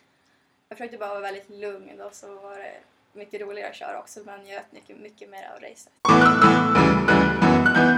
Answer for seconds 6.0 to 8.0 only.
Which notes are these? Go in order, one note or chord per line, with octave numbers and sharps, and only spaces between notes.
C#6
A2 E3 B3 D6
F#6
E6
A2 E3 B3 E6
D2 C#3 E3 G3
D2 C#3 E3 G3 F#6
F#2 E3 B3
F#6
E3 B3 G6